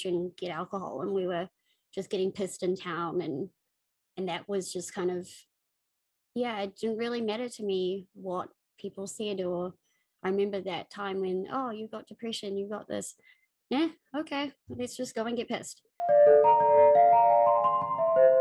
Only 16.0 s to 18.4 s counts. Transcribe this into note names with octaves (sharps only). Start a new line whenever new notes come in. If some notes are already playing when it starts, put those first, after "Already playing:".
Already playing: F5
D5
A4
A#5
D5
D5
F5
A#5
G#5
C6
C6
C6
E5
C5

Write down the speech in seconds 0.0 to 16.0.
and get alcohol. And we were just getting pissed in town. And, and that was just kind of yeah, it didn't really matter to me what people said or I remember that time when, oh, you got depression, you got this. Yeah, okay, let's just go and get pissed.